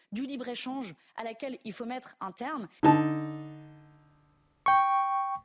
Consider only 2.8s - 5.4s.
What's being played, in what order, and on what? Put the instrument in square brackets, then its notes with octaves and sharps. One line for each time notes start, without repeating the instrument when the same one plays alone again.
[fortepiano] D3 D#4 A5
[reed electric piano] G5 C#6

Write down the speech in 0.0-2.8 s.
du libre-échange à laquelle il faut mettre un terme.